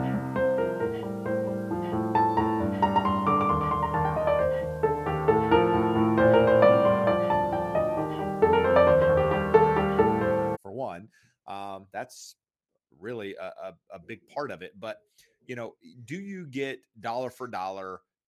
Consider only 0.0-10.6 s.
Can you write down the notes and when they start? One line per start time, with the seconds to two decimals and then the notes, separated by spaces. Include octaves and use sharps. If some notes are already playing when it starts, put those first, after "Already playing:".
Already playing: C2 C3
0.14 C2
0.35 C2 C5
0.58 F3 A#4
0.80 A2 A#4
1.03 G3
1.25 A2 C5
1.47 G3
1.71 F3
1.92 A2
2.15 A2 A5
2.37 A2 A#5
2.60 G2
2.82 G3 A#5
2.96 A#5
3.05 G2 C6
3.27 D3 D6
3.41 D6
3.49 D#2 C6
3.61 D6
3.71 D#2 C6
3.83 A#5
3.94 D#2 A5
4.05 G5
4.16 D#2 D#5
4.27 D5
4.39 D#2 C5
4.61 D#2
4.83 D3 A4
5.06 D#2 G4
5.28 A2 A4
5.51 F3 A#4
5.73 A2
5.95 A2
6.18 A#2 C5
6.34 A#4
6.40 A#2
6.47 C5
6.62 C2 D5
6.85 G3 C6
7.07 F3 D5
7.30 D2 A5
7.52 F3 G5
7.75 D2 D#5
7.97 D#3 G4
8.19 G3 G4
8.42 F2 A4
8.53 A#4
8.64 F2 C5
8.76 D5
8.87 D#2 C5
9.02 C5
9.09 D#2
9.17 G4
9.31 G3 G4
9.54 D#2 A4
9.76 G3 G4
9.98 A2 A4
10.21 A2 C5